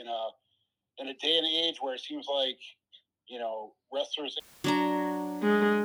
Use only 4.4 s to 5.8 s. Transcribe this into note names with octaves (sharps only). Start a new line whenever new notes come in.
F#3 D4 A#5
G#3